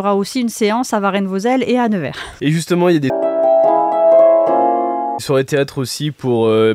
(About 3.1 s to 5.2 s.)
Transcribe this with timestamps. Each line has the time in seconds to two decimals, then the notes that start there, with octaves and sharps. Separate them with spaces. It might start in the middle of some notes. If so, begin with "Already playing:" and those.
Already playing: G3 C#4 E4 G4 A#4
3.22 E5
3.43 G5
3.64 G#3 E4 F5
3.92 E5
4.12 C5
4.19 C#5
4.46 A#3 C#4 F4 C5